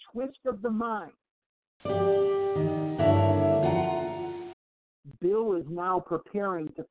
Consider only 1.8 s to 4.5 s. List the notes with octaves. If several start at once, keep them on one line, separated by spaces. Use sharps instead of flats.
G4 D5
D#3
G2 D3 A#3 E4 C#5 E5
F4 F#5 G#5 A#5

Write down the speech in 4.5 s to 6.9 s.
Bill is now preparing to